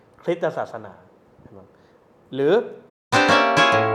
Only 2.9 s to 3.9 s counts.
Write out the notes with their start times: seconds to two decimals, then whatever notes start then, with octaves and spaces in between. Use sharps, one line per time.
3.12 B3 C4 D4 G4 C5
3.28 A#3 C#4 D5 E5
3.57 E4 F4 G#4 C#5
3.72 A2